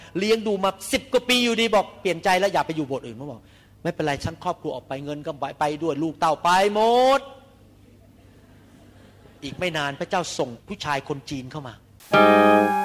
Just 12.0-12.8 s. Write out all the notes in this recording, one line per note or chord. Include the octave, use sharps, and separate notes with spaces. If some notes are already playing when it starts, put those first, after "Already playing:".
G#2 G3 D#5 G#5